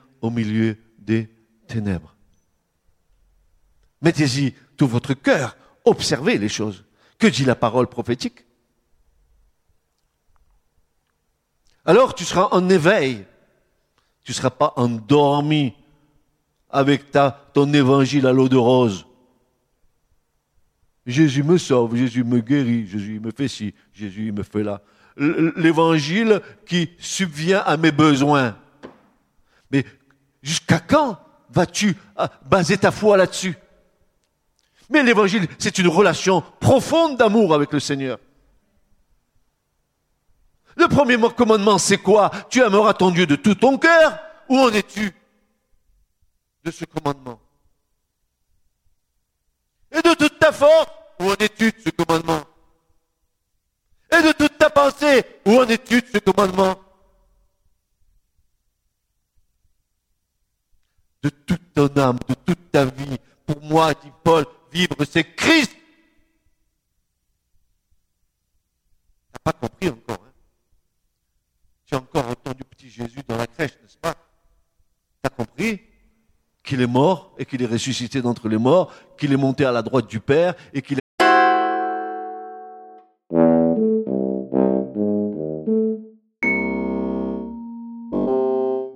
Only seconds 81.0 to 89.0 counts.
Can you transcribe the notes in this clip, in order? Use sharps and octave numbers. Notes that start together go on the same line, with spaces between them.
A3 E4 F#4 G4 C5
E2
A3
C2
C2
G#2
D#2
A3
C2 A#3
G1
C3